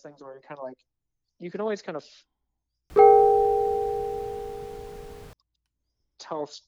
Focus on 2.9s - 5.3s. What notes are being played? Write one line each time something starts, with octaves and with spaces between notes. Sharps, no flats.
G#4 A#4 G5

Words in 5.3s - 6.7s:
tell,